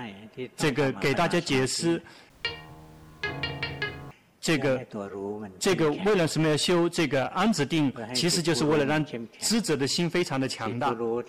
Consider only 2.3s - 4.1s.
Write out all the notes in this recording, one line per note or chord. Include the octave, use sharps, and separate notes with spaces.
D#2 D#3 A#3 A#4
E1 D#2 C#3 E3 G#4
A#4
A#4
G#4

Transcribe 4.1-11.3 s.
这个这个为了什么要修这个安止定？其实就是为了让知者的心非常的强大。